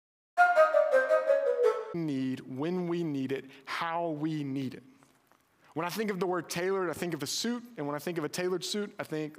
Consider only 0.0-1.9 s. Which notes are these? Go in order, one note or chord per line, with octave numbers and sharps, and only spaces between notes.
F5
D#5
D5
C5
D#5
C#5
B4
A4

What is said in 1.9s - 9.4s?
need, when we need it, how we need it. When I think of the word tailored, I think of a suit. And when I think of a tailored suit, I think,